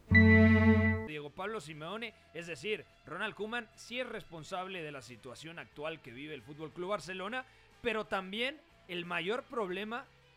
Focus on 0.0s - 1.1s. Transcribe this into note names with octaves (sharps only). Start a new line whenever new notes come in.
F#2 A3 B6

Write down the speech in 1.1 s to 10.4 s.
Diego Pablo Simeone. Es decir, Ronald Koeman sí es responsable de la situación actual que vive el Fútbol Club Barcelona, pero también el mayor problema